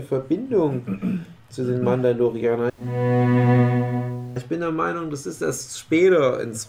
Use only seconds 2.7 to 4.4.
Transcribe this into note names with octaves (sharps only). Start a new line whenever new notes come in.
B2 B3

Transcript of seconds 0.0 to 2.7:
Verbindung zu den Mandalorianern.